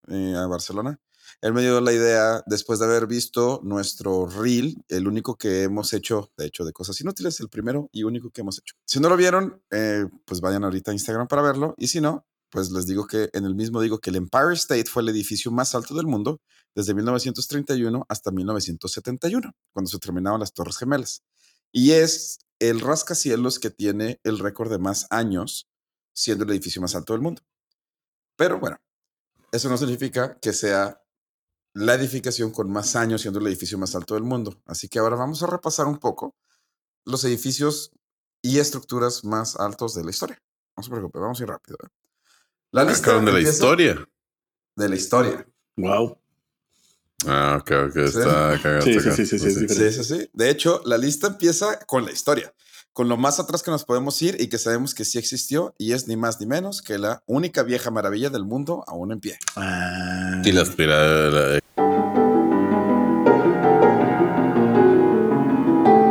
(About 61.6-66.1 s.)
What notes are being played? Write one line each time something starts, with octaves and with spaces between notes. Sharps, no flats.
G2 G4 A4
G#3
B3 G4 A4
E3
G2
G#3
B3
E3
C2 G#4 A#4
F3
C2 G4 A4
A#2 G#4 A#4
C2
F3
C2
A#2
F2 F#4 G#4
E3
A3
C#3
F2
E3
A3 G4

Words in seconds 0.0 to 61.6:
eh, a Barcelona. Él me dio la idea después de haber visto nuestro reel, el único que hemos hecho, de hecho, de cosas inútiles, el primero y único que hemos hecho. Si no lo vieron, eh, pues vayan ahorita a Instagram para verlo. Y si no, pues les digo que en el mismo digo que el Empire State fue el edificio más alto del mundo desde 1931 hasta 1971, cuando se terminaban las Torres Gemelas. Y es el rascacielos que tiene el récord de más años siendo el edificio más alto del mundo. Pero bueno, eso no significa que sea la edificación con más años siendo el edificio más alto del mundo. Así que ahora vamos a repasar un poco los edificios y estructuras más altos de la historia. No se preocupe, vamos a ir rápido. ¿eh? La lista de la historia. De la historia. Wow. Ah, ok, ok. Está cagado. Sí, sí, sí, sí, sí, sí, sí. De hecho, la lista empieza con la historia, con lo más atrás que nos podemos ir y que sabemos que sí existió y es ni más ni menos que la única vieja maravilla del mundo aún en pie. Ah. Y las pirámides